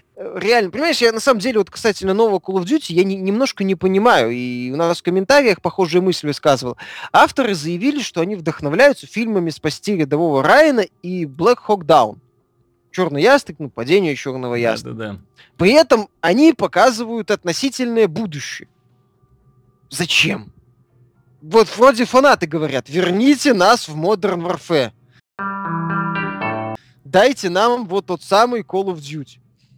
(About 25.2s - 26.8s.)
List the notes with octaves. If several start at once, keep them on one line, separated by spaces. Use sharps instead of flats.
G3
E3
G3
D4 G4
A2 A4